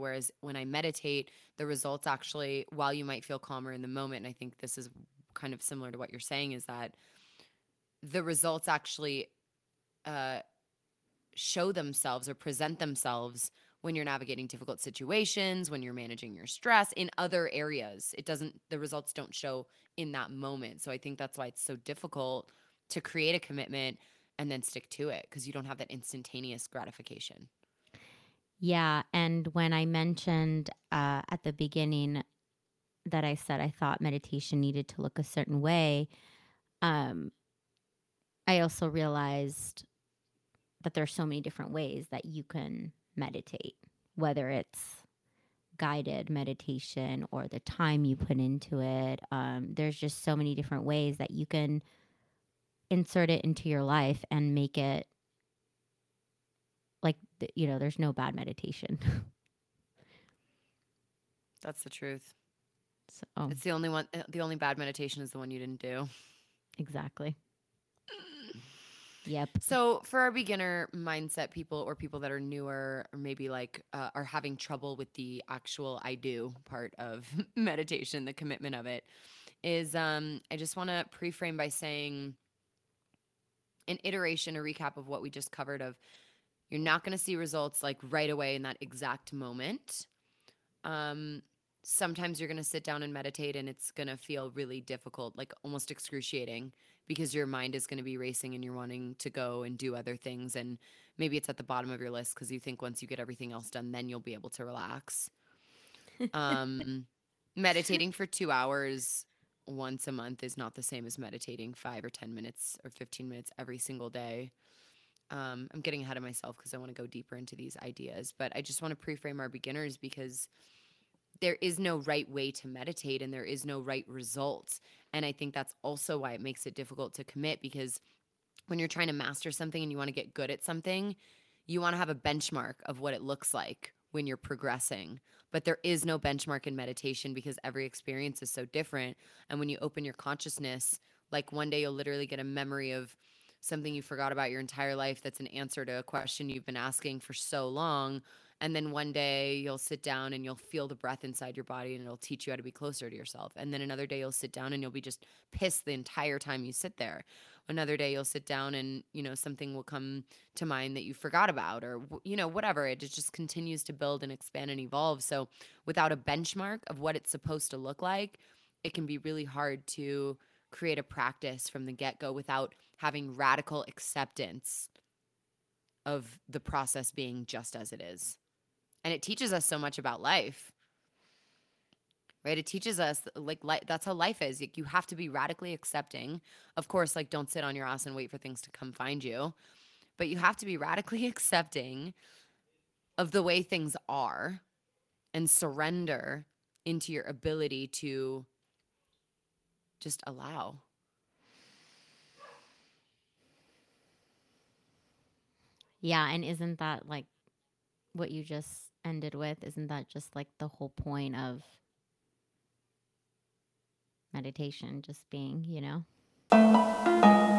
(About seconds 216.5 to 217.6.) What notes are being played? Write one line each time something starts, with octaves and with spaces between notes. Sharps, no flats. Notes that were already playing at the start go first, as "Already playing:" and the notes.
A3
B5
F4
G#3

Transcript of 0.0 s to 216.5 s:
Whereas when I meditate, the results actually, while you might feel calmer in the moment, and I think this is kind of similar to what you're saying, is that the results actually uh, show themselves or present themselves when you're navigating difficult situations, when you're managing your stress in other areas. It doesn't, the results don't show in that moment. So I think that's why it's so difficult to create a commitment and then stick to it because you don't have that instantaneous gratification. yeah. And when I mentioned uh, at the beginning that I said I thought meditation needed to look a certain way, um, I also realized that there are so many different ways that you can meditate, whether it's guided meditation or the time you put into it. Um, there's just so many different ways that you can insert it into your life and make it like you know there's no bad meditation That's the truth. So It's the only one. The only bad meditation is the one you didn't do. exactly. Yep. So, for our beginner mindset people or people that are newer or maybe like uh, are having trouble with the actual I do part of meditation, the commitment of it, is um, I just want to pre-frame by saying an iteration, a recap of what we just covered of you're not going to see results like right away in that exact moment. Um, sometimes you're going to sit down and meditate and it's going to feel really difficult, like almost excruciating because your mind is going to be racing and you're wanting to go and do other things. And maybe it's at the bottom of your list because you think once you get everything else done, then you'll be able to relax. Um, meditating for two hours once a month is not the same as meditating five or 10 minutes or 15 minutes every single day. Um, I'm getting ahead of myself because I want to go deeper into these ideas, but I just want to pre-frame our beginners because there is no right way to meditate and there is no right results. And I think that's also why it makes it difficult to commit because when you're trying to master something and you want to get good at something, you want to have a benchmark of what it looks like when you're progressing. But there is no benchmark in meditation because every experience is so different. And when you open your consciousness, like one day you'll literally get a memory of something you forgot about your entire life that's an answer to a question you've been asking for so long. And then one day you'll sit down and you'll feel the breath inside your body and it'll teach you how to be closer to yourself. And then another day you'll sit down and you'll be just pissed the entire time you sit there. Another day you'll sit down and, you know, something will come to mind that you forgot about or, you know, whatever. It just continues to build and expand and evolve. So without a benchmark of what it's supposed to look like, it can be really hard to create a practice from the get go without having radical acceptance of the process being just as it is. And it teaches us so much about life. Right? It teaches us like li- that's how life is. Like you have to be radically accepting. Of course, like don't sit on your ass and wait for things to come find you. But you have to be radically accepting of the way things are and surrender into your ability to just allow. Yeah, and isn't that like what you just ended with? Isn't that just like the whole point of meditation just being, you know?